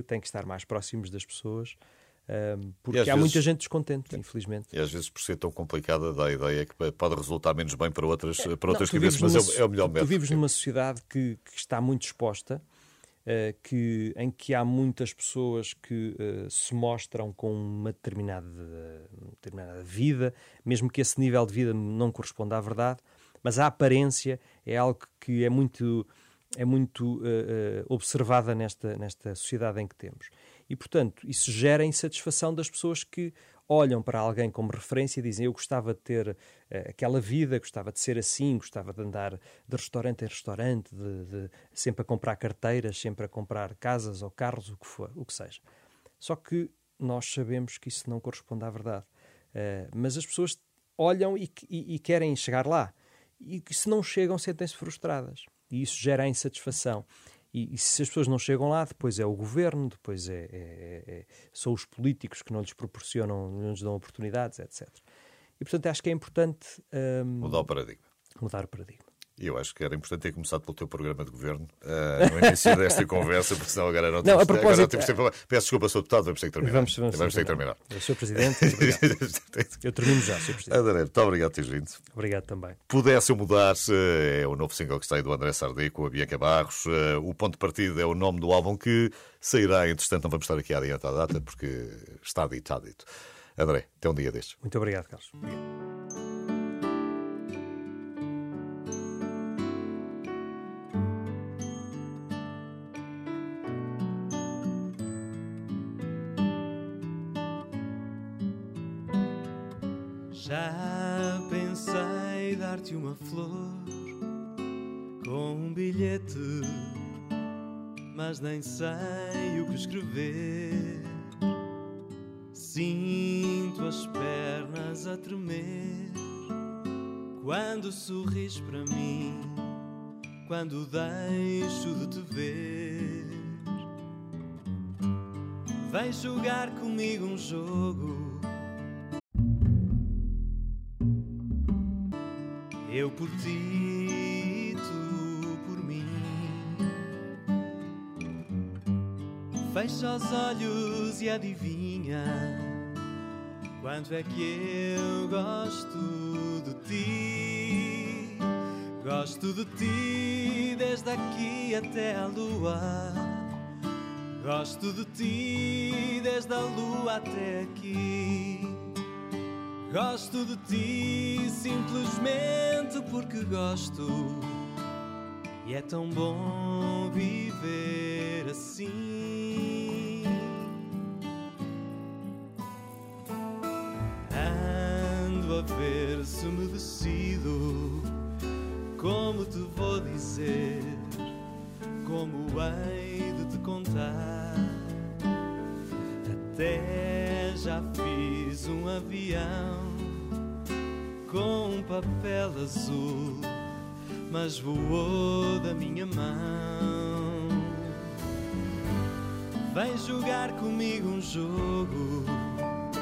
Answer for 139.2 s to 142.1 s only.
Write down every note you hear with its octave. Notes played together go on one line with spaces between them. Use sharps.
A1 A#2
A#1 F#2
E1
A#1
C#2
G3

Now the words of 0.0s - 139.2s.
têm que estar mais próximos das pessoas um, porque há vezes, muita gente descontente, infelizmente. E às vezes, por ser tão complicada, dá a ideia que pode resultar menos bem para outras, é, para outras não, cabeças, mas numa, é, o melhor método. Tu vives numa sociedade que, que está muito exposta, uh, que, em que há muitas pessoas que uh, se mostram com uma determinada, uma determinada vida, mesmo que esse nível de vida não corresponda à verdade, mas a aparência é algo que é muito é muito uh, uh, observada nesta, nesta sociedade em que temos. E, portanto, isso gera insatisfação das pessoas que olham para alguém como referência e dizem eu gostava de ter uh, aquela vida, gostava de ser assim, gostava de andar de restaurante em restaurante, de, de, sempre a comprar carteiras, sempre a comprar casas ou carros, o que for, o que seja. Só que nós sabemos que isso não corresponde à verdade. mas as pessoas olham e, e, e querem chegar lá. E se não chegam, sentem-se frustradas e isso gera a insatisfação. E, e, se as pessoas não chegam lá, depois é o governo, depois é, é, é, é, são os políticos que não lhes proporcionam, não lhes dão oportunidades, etc. E portanto acho que é importante um, mudar o paradigma. Mudar o paradigma. Eu acho que era importante ter começado pelo teu programa de governo uh, no início desta conversa, porque senão agora não, Não, temos, a propósito- agora temos tempo. Peço desculpa, Sr. Deputado, vamos ter que terminar. Vamos, vamos, ter que terminar. Sou Presidente. Eu termino já, Sr. Presidente. André, muito obrigado por teres vindo. Obrigado também. Pudesse mudar, eh, é o novo single que está aí do André Sardé com a Bianca Barros. Eh, O ponto de partida é o nome do álbum que sairá, entretanto, não vamos estar aqui a adiantar a data, porque está dito, está dito. André, até um dia destes. Muito obrigado, Carlos. Dar-te uma flor com um bilhete, mas nem sei o que escrever. Sinto as pernas a tremer quando sorris para mim, quando deixo de te ver. Vem jogar comigo um jogo.